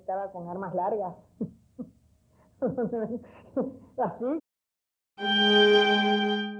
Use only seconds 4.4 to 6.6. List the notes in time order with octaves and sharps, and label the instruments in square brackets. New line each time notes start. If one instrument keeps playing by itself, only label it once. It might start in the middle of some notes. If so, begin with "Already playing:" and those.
[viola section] G#3 G5